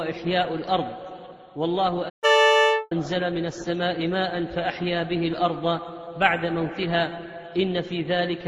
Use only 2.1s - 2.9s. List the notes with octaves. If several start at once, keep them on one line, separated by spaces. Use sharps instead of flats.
A4 D5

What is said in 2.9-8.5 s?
أنزل من السماء ماء فأحيا به الأرض بعد موتها إن في ذلك